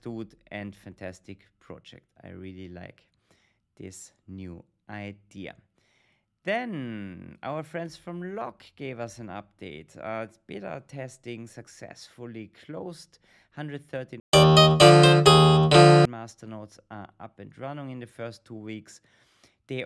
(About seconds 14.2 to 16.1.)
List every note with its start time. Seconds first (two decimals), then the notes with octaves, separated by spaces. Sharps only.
14.33 D#2 D5
14.57 D#5
14.80 D3 F3 D5
15.04 C5
15.26 D#2 G#4
15.72 D3 F3